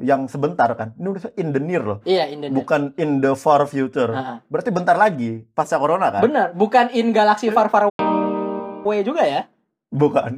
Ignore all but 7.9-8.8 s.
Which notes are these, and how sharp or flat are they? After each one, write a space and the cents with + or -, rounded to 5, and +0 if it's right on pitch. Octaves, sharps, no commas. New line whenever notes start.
G3 +10 A#3 +0 D#4 +0